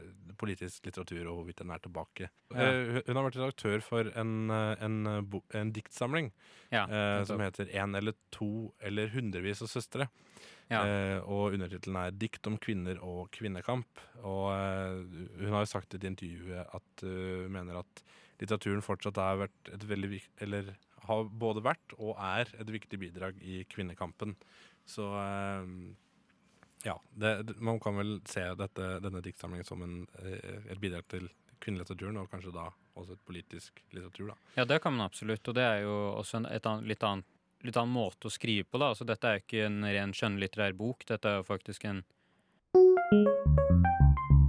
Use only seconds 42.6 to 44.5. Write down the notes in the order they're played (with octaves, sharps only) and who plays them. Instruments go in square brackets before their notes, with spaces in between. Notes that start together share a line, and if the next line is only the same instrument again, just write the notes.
[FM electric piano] F#4
F5
G#3
C#5
D2
C#5
F2
G5
C#2
C6
C#2